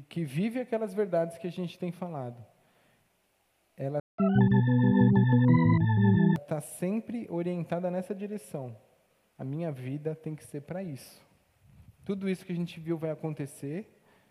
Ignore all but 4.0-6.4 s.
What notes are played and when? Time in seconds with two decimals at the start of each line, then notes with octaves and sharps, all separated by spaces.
4.18 G3 E5
4.29 F#5
4.35 B2
4.41 A5
4.51 B2 A5
4.67 B3
4.83 G3
5.00 B2
5.15 B2 A5
5.32 B3
5.48 E3 B5
5.65 A2
5.80 A2 A5
5.97 G3
6.14 E3